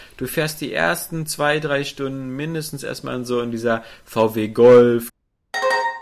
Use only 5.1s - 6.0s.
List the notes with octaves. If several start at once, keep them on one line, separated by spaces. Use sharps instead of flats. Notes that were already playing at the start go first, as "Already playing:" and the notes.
A#5
C5
A#5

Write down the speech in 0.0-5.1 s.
Du fährst die ersten zwei, drei Stunden mindestens erstmal in so in dieser VW Golf,